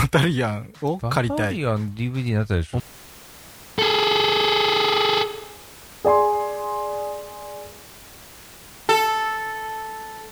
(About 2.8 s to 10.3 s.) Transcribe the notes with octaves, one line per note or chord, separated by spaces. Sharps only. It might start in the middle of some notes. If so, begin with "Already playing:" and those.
G#4 A4
G#4 D5 G#5 C6
A4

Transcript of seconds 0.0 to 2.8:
バタリアンを借りたい。バタリアン DVD になったでしょ？